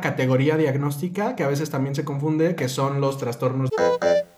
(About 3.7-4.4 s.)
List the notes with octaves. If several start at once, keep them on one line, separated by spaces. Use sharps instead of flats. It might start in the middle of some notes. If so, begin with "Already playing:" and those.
A4
F2 B4
F2 D5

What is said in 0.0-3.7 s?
categoría diagnóstica que a veces también se confunde, que son los trastornos